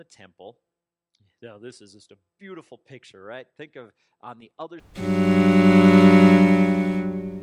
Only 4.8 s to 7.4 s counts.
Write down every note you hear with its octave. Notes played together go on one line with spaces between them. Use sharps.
G2 F#3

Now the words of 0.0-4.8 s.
temple, now this is just a beautiful picture, right? Think of on the other